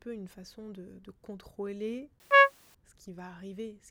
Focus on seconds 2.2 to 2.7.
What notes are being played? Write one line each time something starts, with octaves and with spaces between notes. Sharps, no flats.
C#5